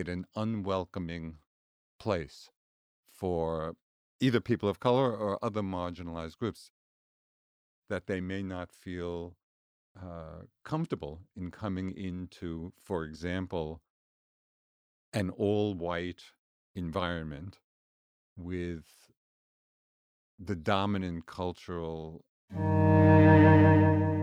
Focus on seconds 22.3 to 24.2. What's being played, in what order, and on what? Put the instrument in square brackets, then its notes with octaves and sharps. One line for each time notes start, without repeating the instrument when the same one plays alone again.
[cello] G2 D#3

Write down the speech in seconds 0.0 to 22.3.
it an unwelcoming place for either people of color or other marginalized groups that they may not feel uh, comfortable in coming into, for example, an all white environment with the dominant cultural